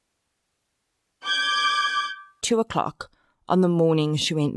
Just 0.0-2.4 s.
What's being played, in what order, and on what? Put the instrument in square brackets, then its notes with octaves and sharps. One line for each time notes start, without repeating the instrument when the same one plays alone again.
[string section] D6 G6 G#6